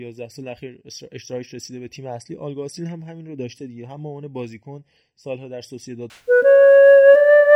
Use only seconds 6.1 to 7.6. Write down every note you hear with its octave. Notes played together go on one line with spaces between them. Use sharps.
B4
C#5
D5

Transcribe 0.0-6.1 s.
11 سال اخیر اشتراکش رسیده به تیم اصلی آلگاسیل هم همین رو داشته دیگه. هم عنوان بازیکن سالها در سوسیداد